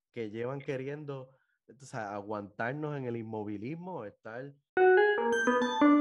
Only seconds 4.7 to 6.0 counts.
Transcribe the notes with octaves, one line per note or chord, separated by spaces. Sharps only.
F#4
G#4
A#3
G6
B3
A5
D4